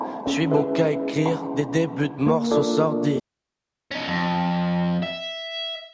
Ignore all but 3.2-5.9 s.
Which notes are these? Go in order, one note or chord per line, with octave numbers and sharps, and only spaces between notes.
C#4 D#4
F2
E5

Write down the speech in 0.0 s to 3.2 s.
Je suis bon qu'à écrire des débuts de morceaux sordides.